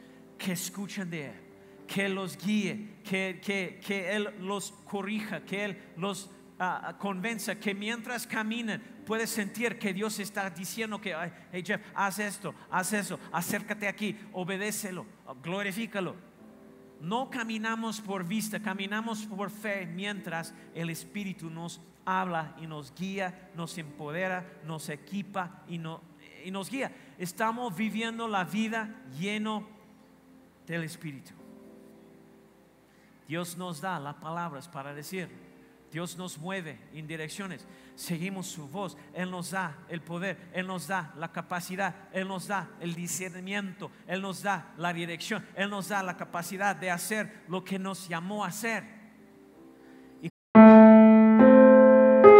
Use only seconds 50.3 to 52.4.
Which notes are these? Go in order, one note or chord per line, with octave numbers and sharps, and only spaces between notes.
A3
C4
G#4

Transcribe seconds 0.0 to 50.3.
que escuchen de Él, que los guíe, que, que Él los corrija, que Él los convenza que mientras caminan puedes sentir que Dios está diciendo que, hey Jeff, haz esto, haz eso, acércate aquí, obedécelo, glorifícalo. No caminamos por vista, caminamos por fe mientras el Espíritu nos habla y nos guía, nos empodera, nos equipa y, y nos guía. Estamos viviendo la vida lleno del Espíritu. Dios nos da las palabras para decir Dios nos mueve en direcciones. Seguimos su voz. Él nos da el poder. Él nos da la capacidad. Él nos da el discernimiento. Él nos da la dirección. Él nos da la capacidad de hacer lo que nos llamó a hacer. Y